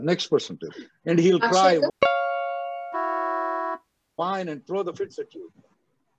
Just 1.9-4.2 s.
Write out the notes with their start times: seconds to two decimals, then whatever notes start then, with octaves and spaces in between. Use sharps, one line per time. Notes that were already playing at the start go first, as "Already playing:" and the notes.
2.03 C#5 F5
2.93 E4 F#4